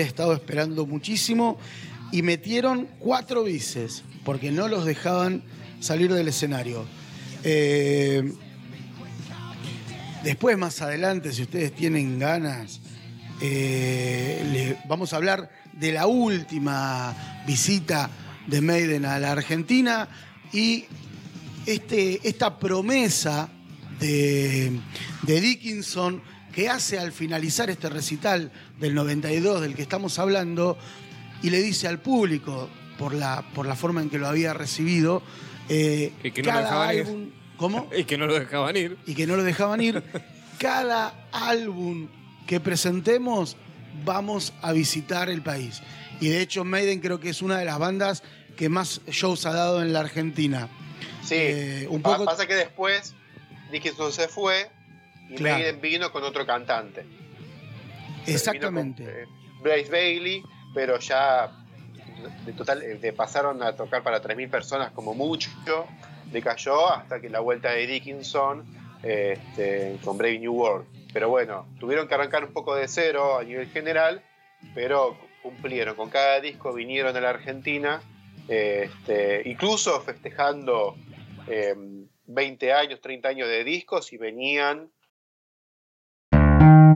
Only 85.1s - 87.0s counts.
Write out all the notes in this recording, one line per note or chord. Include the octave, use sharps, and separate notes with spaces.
D2
D#3